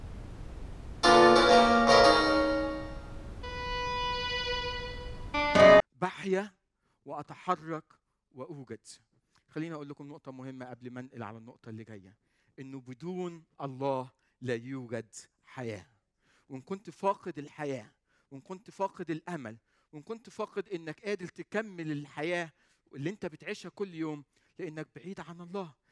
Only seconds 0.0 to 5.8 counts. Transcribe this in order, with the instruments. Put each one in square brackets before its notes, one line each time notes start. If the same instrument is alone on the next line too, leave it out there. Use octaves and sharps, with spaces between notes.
[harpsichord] A#2 D3 B3 D4 F4 A4
C#4 E4 B4
A#3 C#4 G4
A1 C#3 C#4 A#4 D#5 E5
C#4 D#4 G#4
[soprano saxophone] B4
D4
[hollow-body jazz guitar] F#2 C#3 [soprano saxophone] D5 [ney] D#5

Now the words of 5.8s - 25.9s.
بحيا وأتحرك وأوجد. خليني أقول لكم نقطة مهمة قبل ما أنقل على النقطة اللي جاية. إنه بدون الله لا يوجد حياة. وإن كنت فاقد الحياة وإن كنت فاقد الأمل وإن كنت فاقد إنك قادر تكمل الحياة اللي أنت بتعيشها كل يوم لأنك بعيد عن الله.